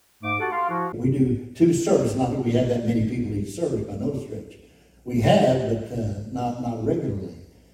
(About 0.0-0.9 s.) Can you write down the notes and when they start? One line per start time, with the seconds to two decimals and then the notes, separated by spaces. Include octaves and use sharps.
0.23 G#2 A3 D6
0.39 F#4 G4 A4 F#5 A5
0.52 F5 C6
0.69 F3 E4 F#4